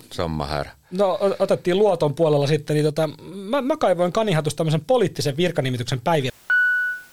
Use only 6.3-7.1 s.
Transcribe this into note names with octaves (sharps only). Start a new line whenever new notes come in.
F#6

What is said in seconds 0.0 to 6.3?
Samma här. No otettiin luoton puolella sitten, niin tota, mä, mä kaivoin kanihatusta tämmöisen poliittisen virkanimityksen Päivi